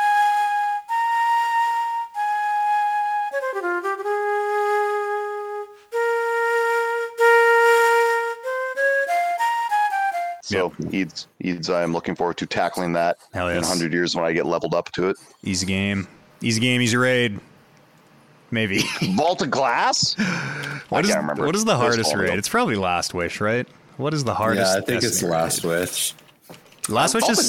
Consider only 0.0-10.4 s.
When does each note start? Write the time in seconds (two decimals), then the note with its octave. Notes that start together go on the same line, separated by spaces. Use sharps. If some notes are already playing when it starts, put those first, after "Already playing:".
Already playing: G#5
0.89 A#5
2.15 G#5
3.32 C#5
3.41 C5
3.54 G4
3.62 F4
3.83 G4
3.98 G4
4.04 G#4
5.93 A#4
7.19 A#4
8.44 C5
8.76 C#5
9.08 F5
9.39 A#5
9.70 G#5
9.91 G5
10.13 F5